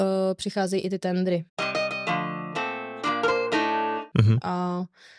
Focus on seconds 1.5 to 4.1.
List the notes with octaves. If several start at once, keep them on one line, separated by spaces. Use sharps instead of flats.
C3 D#3 G3 D#5
D#5
D#5
D3 F3 A3
A#2 A3 C4
A#2 F3 A#3 D4 D5
A#4
C5
A2 A3 D4 D#4